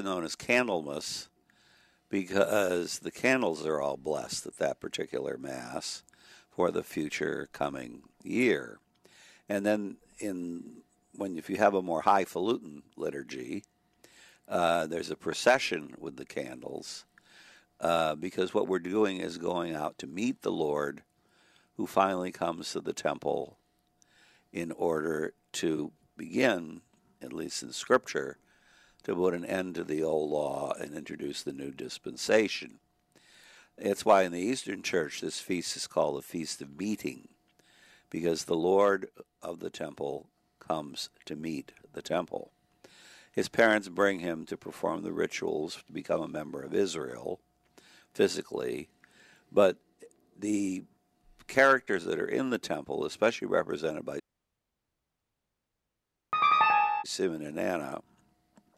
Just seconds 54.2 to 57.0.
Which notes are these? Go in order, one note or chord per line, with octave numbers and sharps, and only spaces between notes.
D#6
D6
D#6
A5
G#5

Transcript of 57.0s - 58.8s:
Simeon and Anna,